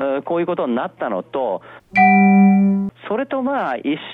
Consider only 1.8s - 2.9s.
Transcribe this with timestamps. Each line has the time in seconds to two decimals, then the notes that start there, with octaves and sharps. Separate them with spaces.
1.96 G3 F#5 B6 D7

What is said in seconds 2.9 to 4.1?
それとまあ、一